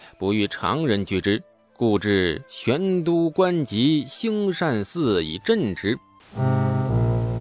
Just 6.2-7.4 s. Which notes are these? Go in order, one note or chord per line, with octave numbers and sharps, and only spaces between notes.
G#2 C3
A#1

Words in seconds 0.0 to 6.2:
不与常人居之。故置玄都关吉兴善寺以镇之。